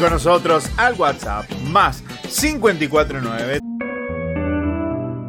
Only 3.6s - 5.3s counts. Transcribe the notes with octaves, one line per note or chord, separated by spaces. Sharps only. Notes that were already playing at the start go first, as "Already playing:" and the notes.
Already playing: A#3
B3 C#5
E2
G2 D4
G2 E4
B2